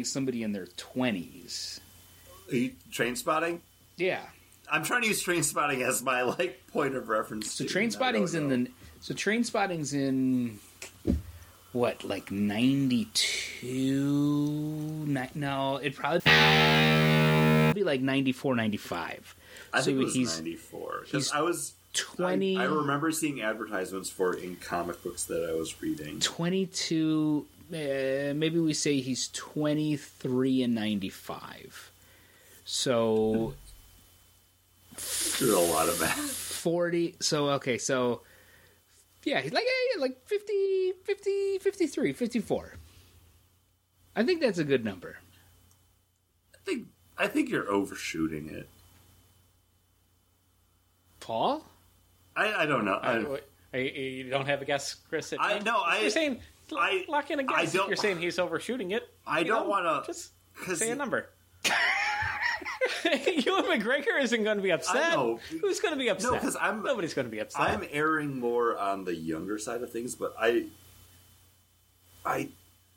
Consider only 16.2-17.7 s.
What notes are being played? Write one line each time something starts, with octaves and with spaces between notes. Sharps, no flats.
D#2